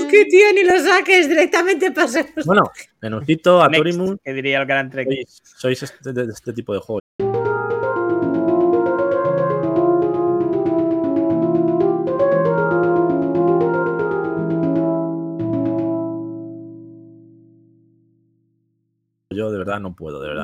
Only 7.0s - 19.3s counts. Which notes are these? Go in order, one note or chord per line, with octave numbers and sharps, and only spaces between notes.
A#2 G#3 C4 G4
A#4
G#4
A#4
C5
F4
E4
F3 A#3 C#4
E4
F4
F4
A#4
C5
C#5
C5
C#3 E3 G3 C#4 C#5
C5
G#4
E4
F4
G#4
F4
C3 G3 C4
E4
G4
E4
E4
E4
C#4
E4
C3 E3 A#3 C#4 E4
F4
E4
F4
G4
C5
C#5
E3 G#3 C#4 C5
A#4
G#4
F4
F4
E4
C#4
C#4
E3 G#3 C4 F4
G4
A#4
C5
A#4
G#4
G4
E4
E3 G#3 C#4
E4
C#4
E4
A#2 G3 C#4 E4
C#4
E4
E4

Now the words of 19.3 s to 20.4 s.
Yo de verdad no puedo, de verdad.